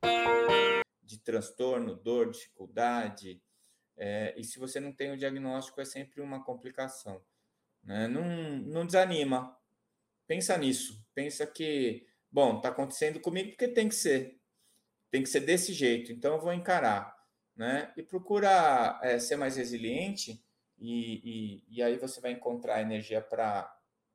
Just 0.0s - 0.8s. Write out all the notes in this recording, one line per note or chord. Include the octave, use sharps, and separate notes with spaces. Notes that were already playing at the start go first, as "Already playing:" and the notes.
A#3 F4 F5
A#4 A#5
G3 A#4 A#5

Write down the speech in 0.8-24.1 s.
de transtorno, dor, dificuldade. É, e se você não tem o diagnóstico, é sempre uma complicação. Né? Não, não desanima. Pensa nisso. Pensa que, bom, está acontecendo comigo porque tem que ser. Tem que ser desse jeito. Então eu vou encarar. Né? E procura é, ser mais resiliente e, e, e aí você vai encontrar energia para